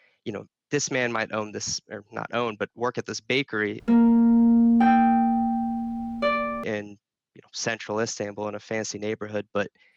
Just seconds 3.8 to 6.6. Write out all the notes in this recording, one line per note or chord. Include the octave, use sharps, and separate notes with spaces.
A#3
G5
D5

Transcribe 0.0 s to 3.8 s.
you know, this man might own this or not own, but work at this bakery